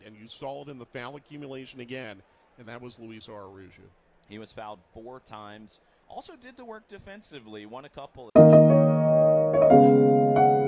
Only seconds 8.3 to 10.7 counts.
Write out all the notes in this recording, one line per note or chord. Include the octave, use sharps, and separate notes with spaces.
D#3 A#3 D#5
D#5
C#5
C#5
D#5
C#3 G#3 B3 F5
F#5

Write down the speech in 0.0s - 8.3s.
and you saw it in the foul accumulation again, and that was Luis Araujo. He was fouled four times. Also did the work defensively. Won a couple